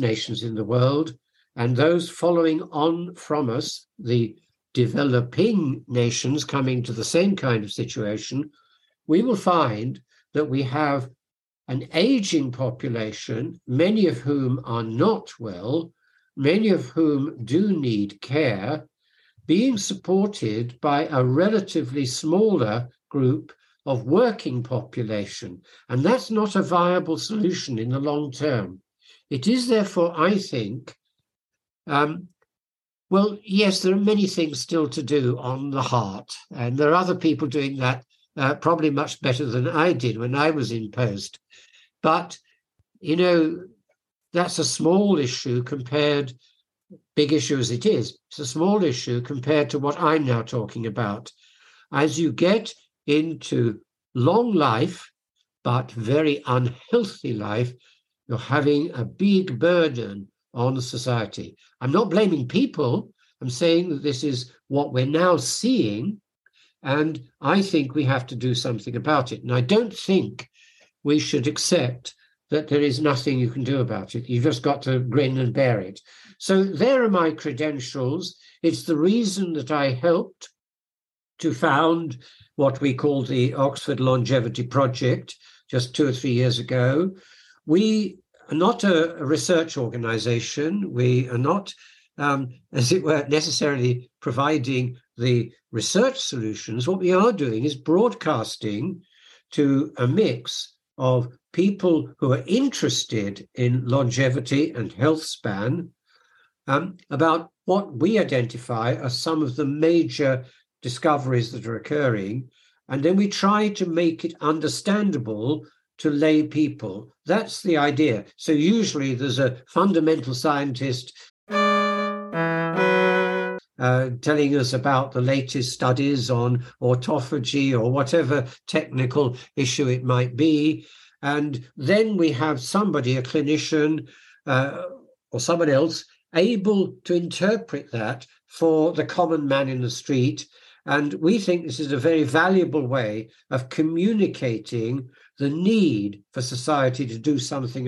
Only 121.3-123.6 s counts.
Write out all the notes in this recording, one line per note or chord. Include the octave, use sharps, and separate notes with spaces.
G#3 D5
E3
F#3 B4